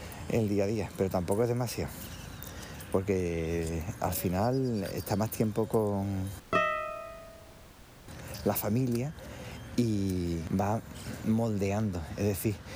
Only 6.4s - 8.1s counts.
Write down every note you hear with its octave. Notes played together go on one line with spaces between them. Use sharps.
D#5 E5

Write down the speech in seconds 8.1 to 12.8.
la familia y va moldeando, es decir,